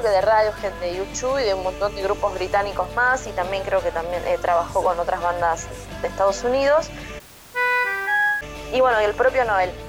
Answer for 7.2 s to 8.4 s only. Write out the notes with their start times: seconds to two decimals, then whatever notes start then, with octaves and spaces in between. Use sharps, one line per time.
7.55 B4
7.85 G4
8.07 G#5